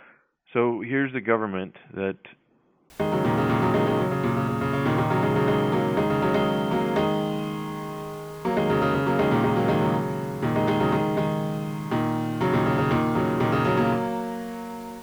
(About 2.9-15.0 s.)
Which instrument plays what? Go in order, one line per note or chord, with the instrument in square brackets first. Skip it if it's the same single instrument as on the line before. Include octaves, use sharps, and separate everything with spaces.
[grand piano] D#3 G#3
C#3 F#3
A#2 D#3
C#3
A#2 D#3
C#3 F#3
D#3 G#3
D#3 G#3
C#3 F#3
C#3
A#2
C#3
C#3
C#3
C#3
A#2 D#3
A#2 D#3
C#3 F#3
D#3 G#3
C#3 F#3
D#3 G#3
F#3 A#3
D#3 G#3
C#3
C#3 F#3
D#3 G#3
F#3 A#3
D#3 G#3
F#3 A#3
D#3 G#3
C#3 F#3
C#3
C#3
F#3 A#3
D#3 G#3
A#2 D#3
D#3 G#3
F#3 A#3
D#3 G#3
C#3 F#3
A#2 D#3
D#3 G#3
D#3 G#3
C#3 F#3
D#3 G#3
D#3 G#3
A#2 D#3
C#3 F#3
A#2 D#3
C#3
C#3
A#2 D#3
C#3 F#3
A#2 D#3
C#3
C#3 F#3
F#3 A#3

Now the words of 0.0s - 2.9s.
So here's the government that